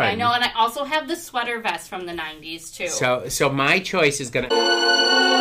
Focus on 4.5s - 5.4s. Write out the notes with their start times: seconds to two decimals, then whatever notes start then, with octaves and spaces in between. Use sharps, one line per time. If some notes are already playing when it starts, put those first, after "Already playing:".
Already playing: A#3 C#4 F4 A4 F#6
5.06 C4 F#4 A4